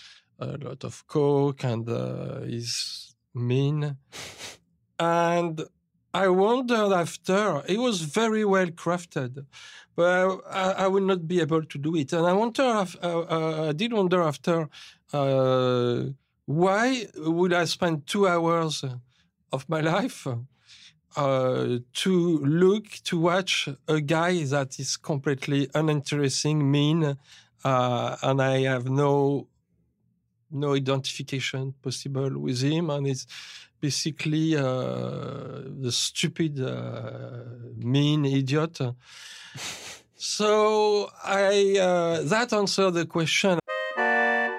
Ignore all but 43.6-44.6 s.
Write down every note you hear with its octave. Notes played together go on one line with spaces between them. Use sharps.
C5 D#5
A#3 F#4 D5 A5 B5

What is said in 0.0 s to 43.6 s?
a lot of coke and uh, he's mean. and I wondered after, it was very well crafted, but I, I would not be able to do it. And I wonder, uh, uh, I did wonder after, uh, why would I spend two hours of my life uh, to look, to watch a guy that is completely uninteresting, mean, uh, and I have no no identification possible with him, and it's basically uh, the stupid, uh, mean idiot. so I uh, that answered the question.